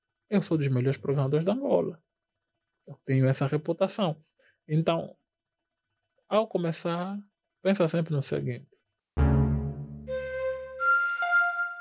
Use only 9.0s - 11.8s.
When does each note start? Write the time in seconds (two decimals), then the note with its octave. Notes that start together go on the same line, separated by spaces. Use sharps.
9.17 D2 C#3
10.08 C5
10.80 F6
11.22 F5